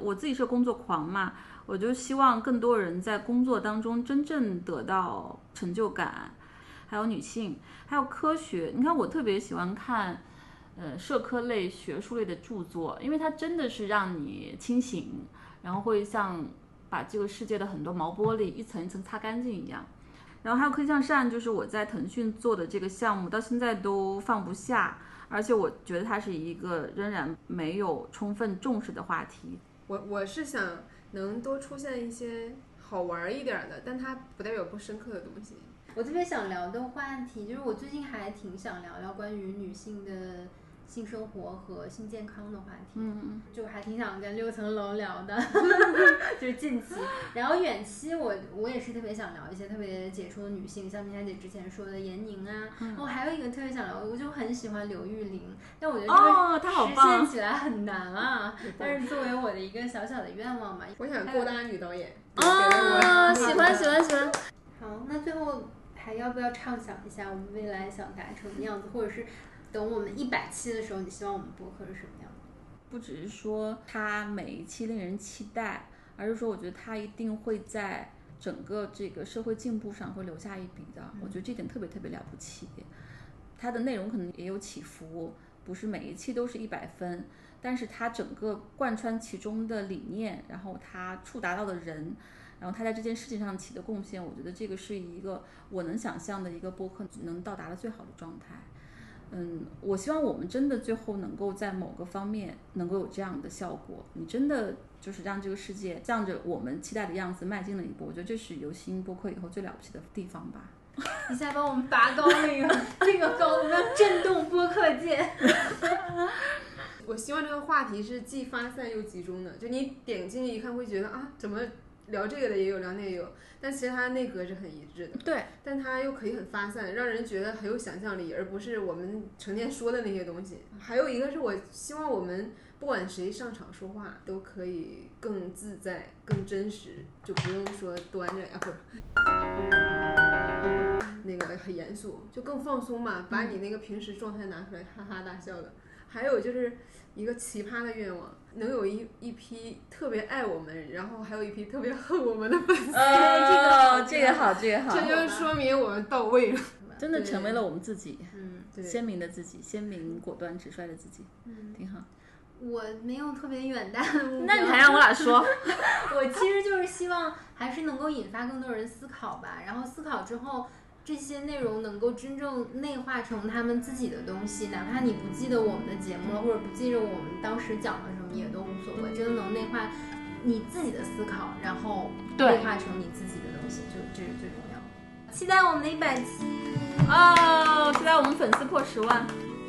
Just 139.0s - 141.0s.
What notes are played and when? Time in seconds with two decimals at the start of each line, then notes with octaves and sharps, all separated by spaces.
139.17 F6
139.26 F#2 E6
139.42 F#2
139.57 G3
139.72 D#3 G6
139.87 D#3
140.02 D#3
140.17 D#3 F#6
140.33 F#2
140.48 F#2
140.63 G3
140.78 G3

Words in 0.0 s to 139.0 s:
我自己是工作狂嘛，我就希望更多人在工作当中真正得到成就感，还有女性，还有科学。你看，我特别喜欢看，呃，社科类、学术类的著作，因为它真的是让你清醒，然后会像把这个世界的很多毛玻璃一层一层擦干净一样。然后还有科技向善，就是我在腾讯做的这个项目，到现在都放不下。而且我觉得它是一个仍然没有充分重视的话题。我我是想能多出现一些好玩一点的，但它不代表不深刻的东西。我特别想聊的话题就是，我最近还挺想聊聊关于女性的性生活和性健康的话题。嗯，就还挺想跟六层楼聊的，就是近期。然后远期我我也是特别想聊一些特别杰出的女性，像明霞姐之前说的闫宁啊。嗯我、还有一个特别想聊，我就很喜欢刘玉玲，但我觉得哦这个实她好棒现起来很难啊。但是作为我的一个小小的愿望嘛。我想勾搭女导演。啊，给了我喜欢喜欢喜欢。好，那最后还要不要畅想一下我们未来想达成的样子，或者是等我们一百期的时候，你希望我们播客是什么样的？不只是说它每一期令人期待，而是说我觉得它一定会在整个这个社会进步上会留下一笔的。我觉得这点特别特别了不起。它的内容可能也有起伏，不是每一期都是一百分，但是它整个贯穿其中的理念，然后它触达到的人，然后他在这件事情上起的贡献，我觉得这个是一个我能想象的一个播客能到达的最好的状态。嗯，我希望我们真的最后能够在某个方面能够有这样的效果。你真的就是让这个世界向着我们期待的样子迈进了一步，我觉得这是游新播客以后最了不起的地方吧。一下帮我们拔高了一个这个高震动播客界。我希望这个话题是既发散又集中的，就你点进去一看会觉得啊，怎么聊这个的也有，聊那个也有，但其实它内核是很一致的。对，但它又可以很发散，让人觉得很有想象力，而不是我们成天说的那些东西。还有一个是我希望我们不管谁上场说话，都可以更自在、更真实，就不用说端着呀，或者